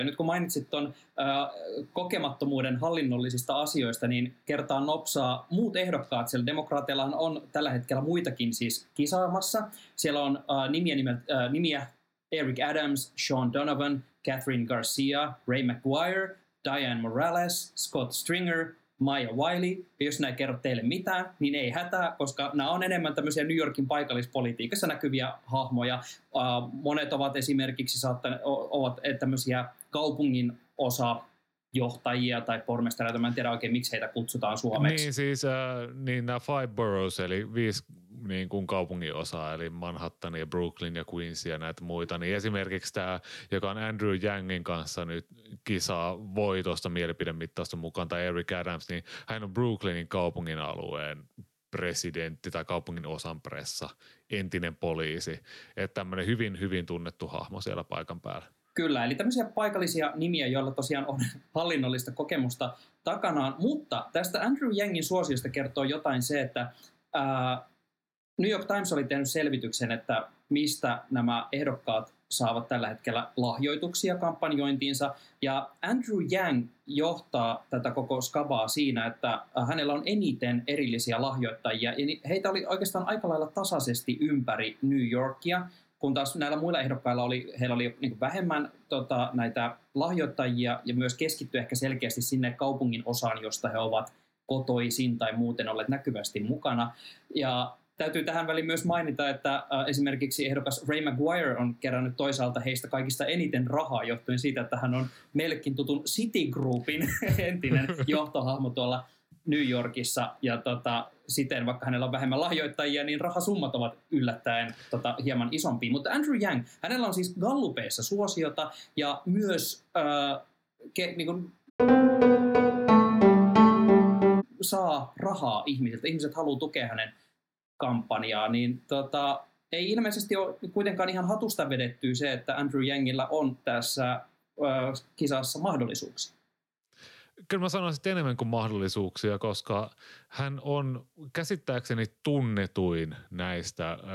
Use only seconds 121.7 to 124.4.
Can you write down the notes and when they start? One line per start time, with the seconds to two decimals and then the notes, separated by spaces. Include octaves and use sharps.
121.80 B3
121.88 C4
122.22 B3
122.55 B3
122.88 A3
123.21 G3
123.55 A3
123.88 G3
124.22 G3